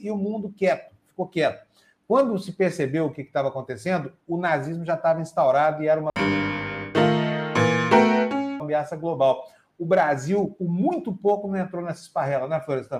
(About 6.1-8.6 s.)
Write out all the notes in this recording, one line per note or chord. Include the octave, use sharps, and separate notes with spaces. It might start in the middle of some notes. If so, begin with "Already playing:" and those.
G#1 G2
D#3 A3 D#4 F4
A#2 E3
A3 B3 F#4 A#4 G5
C#4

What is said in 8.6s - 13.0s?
ameaça global. O Brasil, por muito pouco, não entrou nessa esparrela, né, Florestan?